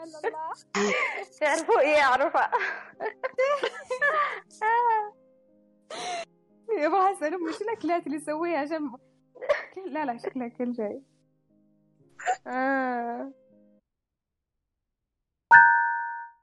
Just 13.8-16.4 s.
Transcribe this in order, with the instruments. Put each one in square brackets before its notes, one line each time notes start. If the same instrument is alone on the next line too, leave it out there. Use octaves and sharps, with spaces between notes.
[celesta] A#5 F#6 G6 A6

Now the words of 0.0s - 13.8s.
الله. تعرفوا إيه أعرفها. أبغى اسال أمي شو الأكلات اللي يسويها عشان لا لا شكلها كل شيء. آه.